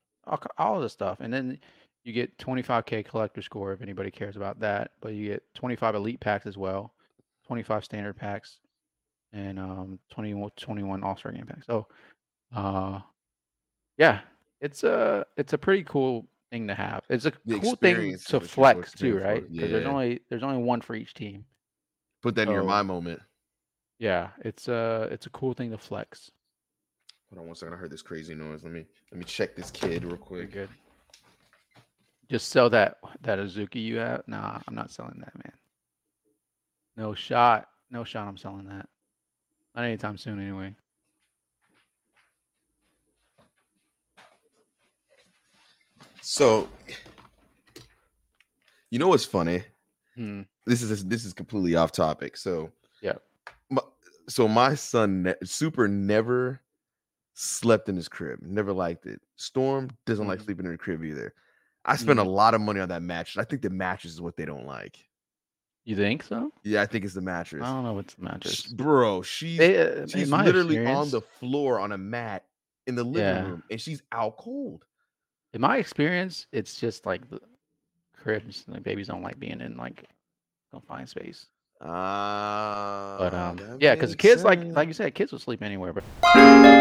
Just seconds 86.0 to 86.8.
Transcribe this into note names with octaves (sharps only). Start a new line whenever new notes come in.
F5 C6 D#6 F6
A#3 C#4 G4 G#4 G#6 C7
D5 F5